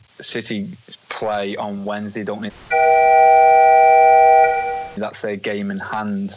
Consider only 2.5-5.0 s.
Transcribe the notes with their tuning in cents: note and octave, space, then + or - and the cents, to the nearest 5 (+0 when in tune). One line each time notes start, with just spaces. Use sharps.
B4 -40 E5 -40 G5 -10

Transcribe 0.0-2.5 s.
City play on Wednesday, don't they?